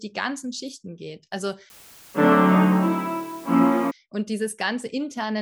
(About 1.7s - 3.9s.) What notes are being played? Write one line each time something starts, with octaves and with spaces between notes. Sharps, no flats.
D3 F#3 A3 C4 D4
D#4
E4
F3 A#3 C#4 E4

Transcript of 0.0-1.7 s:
die ganzen Schichten geht. Also